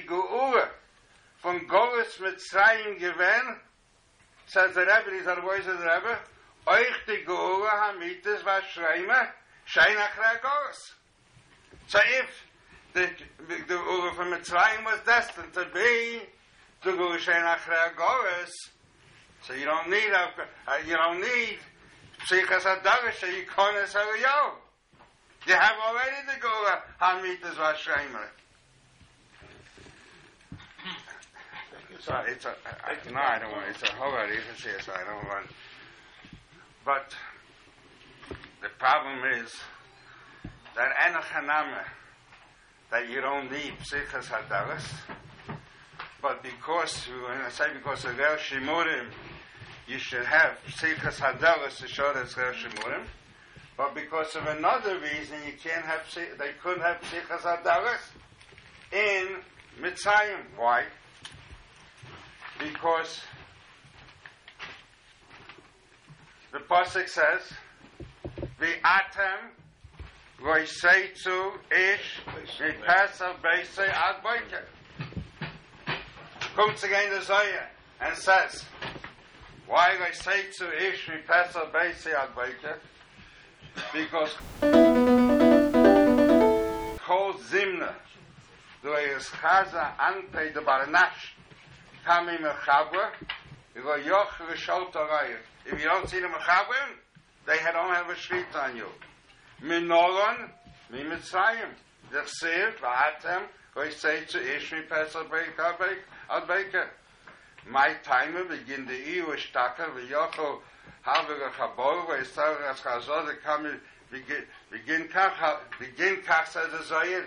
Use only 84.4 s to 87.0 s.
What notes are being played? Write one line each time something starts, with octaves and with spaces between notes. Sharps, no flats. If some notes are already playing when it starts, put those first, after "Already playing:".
D4
B3 E4
B3
B3
B3
B3
D4
B3 E4
D4
B3 E4
D4 G4
D4
B3
D4
B3 E4
E4 A4